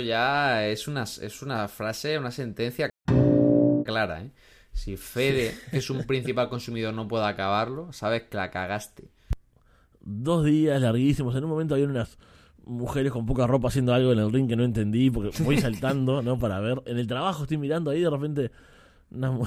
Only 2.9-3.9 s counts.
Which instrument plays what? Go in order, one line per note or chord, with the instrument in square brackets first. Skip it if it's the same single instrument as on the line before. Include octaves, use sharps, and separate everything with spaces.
[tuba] A#1 [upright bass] C3 G3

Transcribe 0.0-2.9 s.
ya es una, es una frase, una sentencia